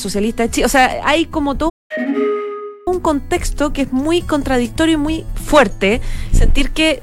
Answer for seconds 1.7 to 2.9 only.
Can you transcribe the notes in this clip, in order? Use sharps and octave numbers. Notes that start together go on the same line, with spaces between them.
D#5
B3
C#4
G#4